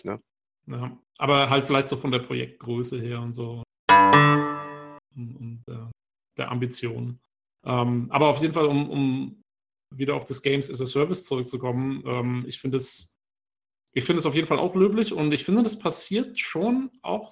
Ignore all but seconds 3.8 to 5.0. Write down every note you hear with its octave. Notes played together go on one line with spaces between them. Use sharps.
G2
D3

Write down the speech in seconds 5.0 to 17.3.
und, und äh, der Ambition. Ähm, aber auf jeden Fall, um, um, wieder auf das Games as a Service zurückzukommen, ähm, ich finde es ich finde es auf jeden Fall auch löblich und ich finde, das passiert schon auch